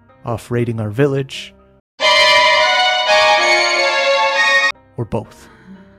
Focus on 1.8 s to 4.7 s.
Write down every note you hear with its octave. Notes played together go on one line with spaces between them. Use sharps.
D5 D#5 B5 C6
F#5
D#5 G#5 A#5 C#6 D6
F4 D5 C#7
C#5 F5 A5
C#6 D#6 A#6